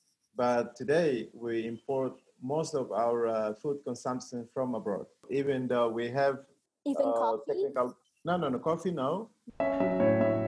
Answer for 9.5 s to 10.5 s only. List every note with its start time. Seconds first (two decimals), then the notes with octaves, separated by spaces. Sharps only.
9.60 C#4 E5
9.80 F#3 E5
10.00 A2 C#5
10.21 A2 E5